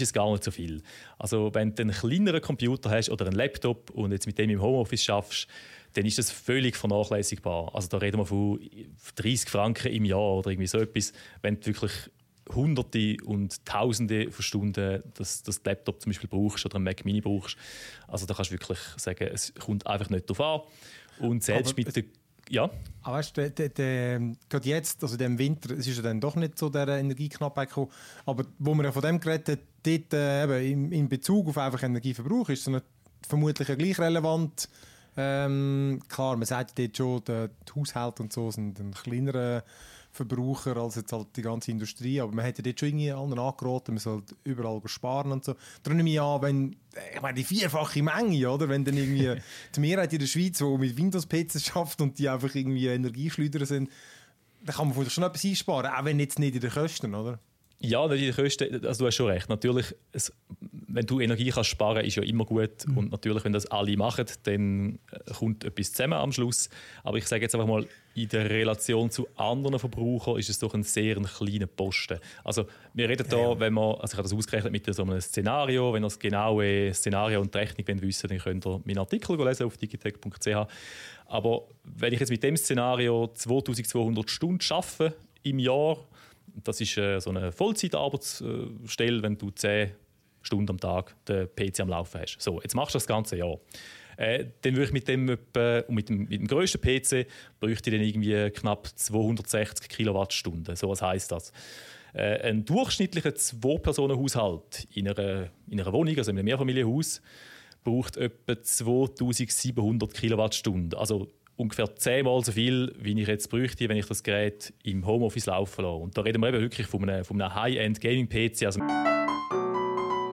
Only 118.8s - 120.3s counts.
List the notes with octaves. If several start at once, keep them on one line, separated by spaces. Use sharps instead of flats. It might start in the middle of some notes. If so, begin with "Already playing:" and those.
Already playing: D3 A3 D4
F#5
E5
C6
B2 F#3 A3 D6
B5
C6
B5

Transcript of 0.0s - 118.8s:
es gar nicht so viel. Also wenn du einen kleineren Computer hast oder einen Laptop und jetzt mit dem im Homeoffice schaffst, dann ist das völlig vernachlässigbar. Also da reden wir von 30 Franken im Jahr oder irgendwie so etwas, wenn du wirklich Hunderte und Tausende von Stunden das, das Laptop zum Beispiel brauchst oder ein Mac Mini brauchst. Also da kannst du wirklich sagen, es kommt einfach nicht darauf an. Und selbst Aber mit der ja. Aber weißt du, gerade jetzt, also im Winter, es ist ja dann doch nicht so der Energieknappheit gekommen, aber wo man ja von dem geredet hat, dort, äh, eben in, Bezug auf einfach Energieverbrauch, ist es vermutlich gleich relevant. Ähm, klar, man sagt dort schon, die Haushalte und so sind ein kleinerer Verbraucher als jetzt halt die ganze Industrie. Aber man hätte dort schon irgendwie allen angeraten, man sollte überall sparen und so. Darum nehme ich an, wenn, ich meine, die vierfache Menge, oder? Wenn dann irgendwie die Mehrheit in der Schweiz, die mit Windows-PCs schafft und die einfach irgendwie Energieschleuder sind, dann kann man vielleicht schon etwas einsparen, auch wenn jetzt nicht in den Kosten, oder? Ja, die Kosten, also du hast schon recht. Natürlich, es, wenn du Energie kannst sparen, ist ja immer gut. Mhm. Und natürlich, wenn das alle machen, dann kommt etwas zusammen am Schluss. Aber ich sage jetzt einfach mal, in der Relation zu anderen Verbrauchern ist es doch ein sehr kleiner Posten. Also wir reden ja, da, wenn man, also ich habe das ausgerechnet mit so einem Szenario, wenn ihr das genaue Szenario und Technik wissen dann könnt ihr meinen Artikel lesen auf digitech.ch. Aber wenn ich jetzt mit dem Szenario 2200 Stunden arbeite im Jahr, das ist äh, so eine Vollzeitarbeitsstelle, wenn du 10 Stunden am Tag den PC am Laufen hast. So, jetzt machst du das ganze Jahr. Äh, dann würde ich mit dem, mit dem, mit dem grössten PC, bräuchte ich dann irgendwie knapp 260 Kilowattstunden. So was heisst das? Äh, ein durchschnittlicher Zwei-Personen-Haushalt in einer, in einer Wohnung, also in einem Mehrfamilienhaus, braucht etwa 2700 Kilowattstunden. Also ungefähr zehnmal so viel, wie ich jetzt bräuchte, wenn ich das Gerät im Homeoffice laufen lasse. Und da reden wir eben wirklich von einem, einem High-End Gaming-PC, also